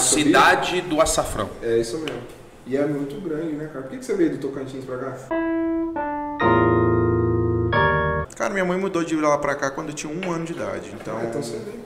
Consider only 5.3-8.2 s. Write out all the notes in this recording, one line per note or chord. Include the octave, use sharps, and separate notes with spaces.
E4
D4
E2 A2 F4 A#4 D#6 A#6
G1 D#2 A#4 D5 C#6 G#6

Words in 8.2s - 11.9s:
Cara, minha mãe mudou de lá pra cá quando eu tinha um ano de idade, então... Ah, então você veio.